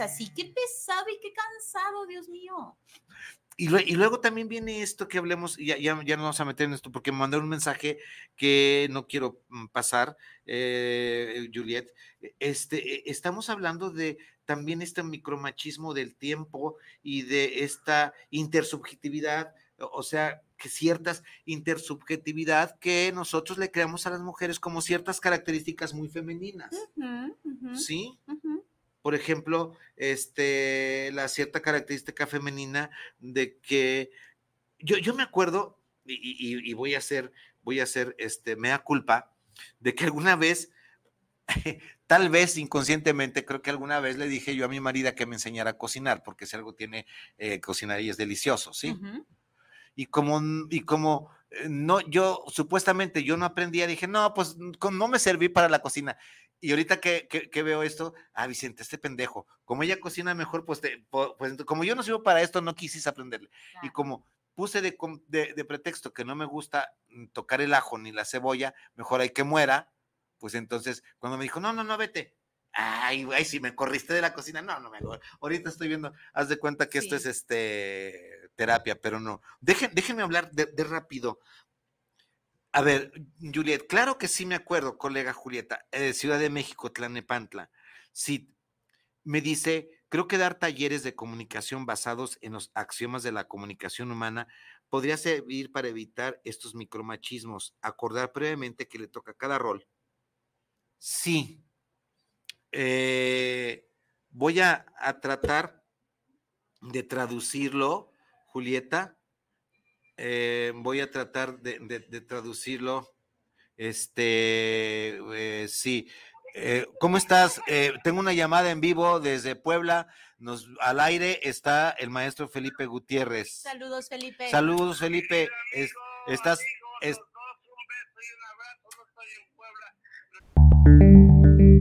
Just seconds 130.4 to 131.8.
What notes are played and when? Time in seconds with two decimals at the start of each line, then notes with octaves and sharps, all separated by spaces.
130.57 D2
130.72 D2
130.86 D3
131.01 G3
131.15 D2
131.29 D2
131.44 D3
131.59 G3